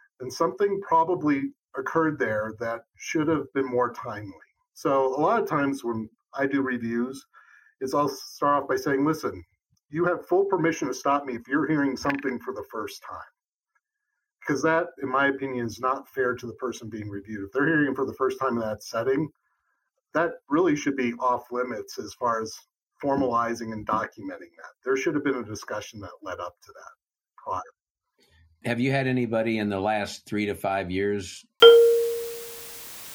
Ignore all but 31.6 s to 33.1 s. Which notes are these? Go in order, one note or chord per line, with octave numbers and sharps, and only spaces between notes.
A#4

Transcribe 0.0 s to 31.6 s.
then something probably occurred there that should have been more timely. So a lot of times when I do reviews, is I'll start off by saying, "Listen, you have full permission to stop me if you're hearing something for the first time." Because that, in my opinion, is not fair to the person being reviewed. If they're hearing for the first time in that setting, that really should be off limits as far as formalizing and documenting that. There should have been a discussion that led up to that prior. Have you had anybody in the last three to five years